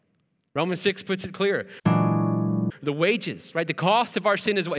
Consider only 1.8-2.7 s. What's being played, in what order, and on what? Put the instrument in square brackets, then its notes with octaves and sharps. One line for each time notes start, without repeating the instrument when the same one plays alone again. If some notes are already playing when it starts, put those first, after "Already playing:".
[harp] A#2 E3 F#3 G#3 C#4 D4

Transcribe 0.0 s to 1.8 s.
Romans 6 puts it clear.